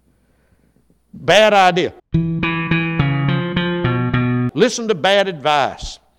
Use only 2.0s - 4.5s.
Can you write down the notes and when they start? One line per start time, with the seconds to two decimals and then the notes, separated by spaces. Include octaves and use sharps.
2.14 E3
2.43 E3
2.71 E3
2.99 C#3
3.28 F3
3.56 F3
3.84 B2
4.13 B2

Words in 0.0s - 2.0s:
Bad idea.